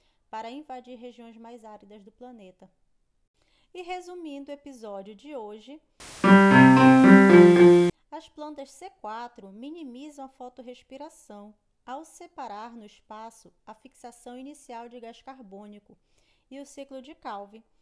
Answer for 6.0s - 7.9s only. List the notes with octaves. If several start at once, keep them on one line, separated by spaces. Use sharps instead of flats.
G3
C3
C4
G3
F3
F3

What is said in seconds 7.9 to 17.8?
as plantas C4 minimizam a fotorrespiração ao separar no espaço a fixação inicial de gás carbônico e o ciclo de Calvin,